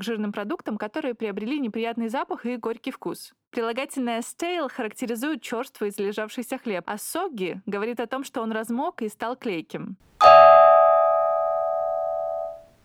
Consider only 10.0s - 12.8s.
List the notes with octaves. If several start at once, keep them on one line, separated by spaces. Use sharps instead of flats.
D5 E5 F#5 G#5 D#6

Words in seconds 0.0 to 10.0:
к жирным продуктам, которые приобрели неприятный запах и горький вкус. Прилагательное stale характеризует черствый и залежавшийся хлеб, а soggy говорит о том, что он размок и стал клейким.